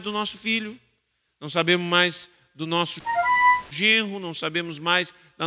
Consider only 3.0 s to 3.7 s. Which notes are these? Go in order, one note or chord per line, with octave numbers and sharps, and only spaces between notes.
A#5
F5
B5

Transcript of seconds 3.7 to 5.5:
genro, não sabemos mais da